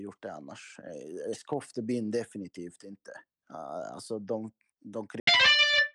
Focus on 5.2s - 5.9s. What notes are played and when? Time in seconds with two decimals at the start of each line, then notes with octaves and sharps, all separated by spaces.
5.29 F5
5.35 B5
5.41 C5
5.46 D5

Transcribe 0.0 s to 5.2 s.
gjort det annars. Eh, Skoftebyn definitivt inte. Uh, alltså de, de,